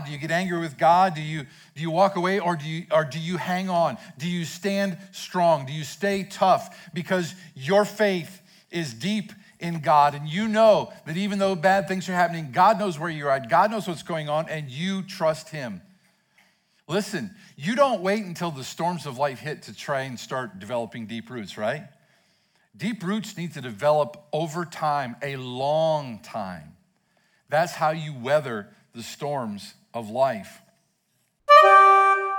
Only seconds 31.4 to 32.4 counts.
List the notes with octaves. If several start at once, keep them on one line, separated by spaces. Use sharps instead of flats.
D5
D#5
G4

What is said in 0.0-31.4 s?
Do you get angry with God? Do you, do you walk away or do you, or do you hang on? Do you stand strong? Do you stay tough? Because your faith is deep in God and you know that even though bad things are happening, God knows where you're at, God knows what's going on, and you trust Him. Listen, you don't wait until the storms of life hit to try and start developing deep roots, right? Deep roots need to develop over time, a long time. That's how you weather the storms of life.